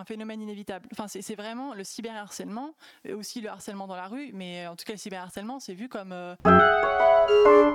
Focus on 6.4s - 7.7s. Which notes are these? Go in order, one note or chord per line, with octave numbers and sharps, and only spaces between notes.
F#2 G#4 E5 G5
F#5
C#5
E5 B5
G#4 F6
D4 C6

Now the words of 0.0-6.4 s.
phénomène inévitable. Enfin, c'est vraiment le cyberharcèlement, aussi le harcèlement dans la rue, mais en tout cas le cyberharcèlement, c'est vu comme